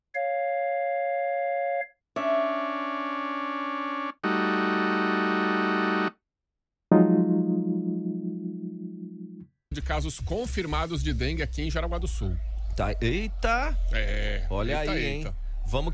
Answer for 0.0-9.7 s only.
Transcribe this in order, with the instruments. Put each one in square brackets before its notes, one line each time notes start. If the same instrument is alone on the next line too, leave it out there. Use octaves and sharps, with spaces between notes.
[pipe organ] C#5 F5
[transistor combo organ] C#4 D4 [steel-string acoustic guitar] E5
[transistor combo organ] G3 A3 D#4 F#4
[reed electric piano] F3 F#3 G#3 D#4 F4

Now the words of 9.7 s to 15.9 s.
de casos confirmados de dengue aqui em Jaraguá do Sul. Tá, eita! É. Olha eita, aí, eita. hein? Vamos